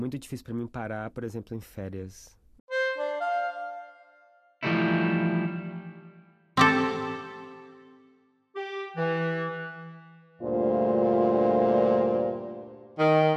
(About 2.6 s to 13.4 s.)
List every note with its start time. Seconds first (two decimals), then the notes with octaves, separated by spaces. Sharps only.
2.70 C5
2.98 D4
3.21 F5
4.63 E3 F3 G3 A3 D#4 E4
6.57 C4 G4 A4
8.56 G4
8.97 E3
10.41 D2 G2 A#2 A3 F4 C5
12.99 D#3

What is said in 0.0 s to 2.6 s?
muito difícil para mim parar, por exemplo, em férias.